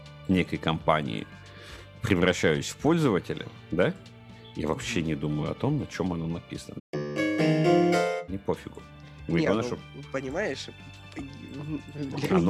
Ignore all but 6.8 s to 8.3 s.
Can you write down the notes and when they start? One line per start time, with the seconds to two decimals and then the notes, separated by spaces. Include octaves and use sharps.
6.94 D2
7.16 G#2 C#5 C#6
7.39 D#3 E3 G#3 B3
7.64 G#2 F3 B3 F4
7.92 A4 B4 C5 D#5 F5 F#5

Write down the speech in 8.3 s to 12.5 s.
Мне пофигу. Вы Не, ну, что... понимаешь, для Оно...